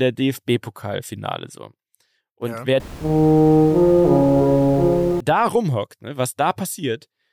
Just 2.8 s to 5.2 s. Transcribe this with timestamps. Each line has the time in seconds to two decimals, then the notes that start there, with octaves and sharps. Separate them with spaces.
3.02 D#3
3.72 F3
4.07 C#3
4.42 C#3
4.78 F3